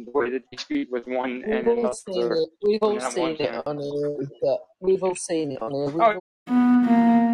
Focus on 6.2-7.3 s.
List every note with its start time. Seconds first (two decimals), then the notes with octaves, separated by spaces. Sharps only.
6.49 B3
6.86 A#3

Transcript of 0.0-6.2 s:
the way that they speak with one We've and another. it. We've all seen it on here. We've all seen it on here. We've Oh,